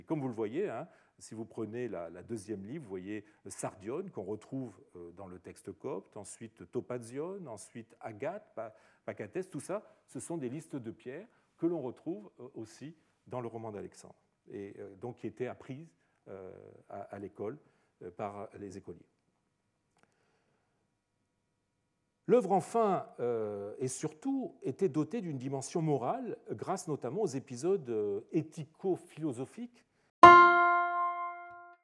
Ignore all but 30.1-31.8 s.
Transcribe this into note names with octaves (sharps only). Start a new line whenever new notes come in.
F4 C6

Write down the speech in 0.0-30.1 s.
Comme vous le voyez, hein, si vous prenez la, deuxième livre, vous voyez Sardione qu'on retrouve dans le texte copte, ensuite Topazion, ensuite Agathe, Pacates, tout ça, ce sont des listes de pierres que l'on retrouve euh, aussi dans le roman d'Alexandre, et euh, donc qui était apprise euh, à l'école par les écoliers. L'œuvre, enfin, et surtout, était dotée d'une dimension morale, grâce notamment aux épisodes éthico-philosophiques,